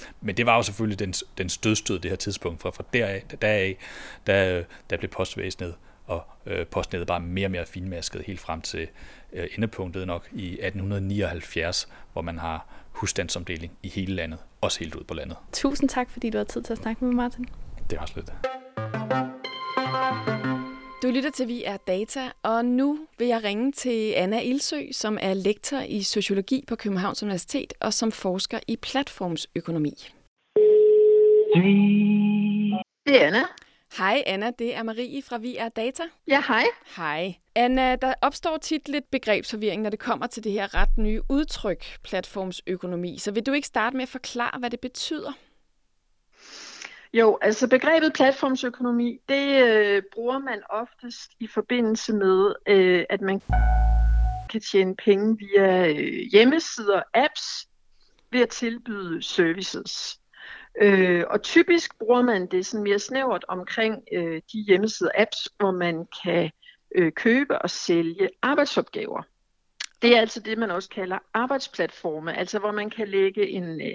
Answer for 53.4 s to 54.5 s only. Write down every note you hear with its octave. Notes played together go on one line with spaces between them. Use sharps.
A1 F#5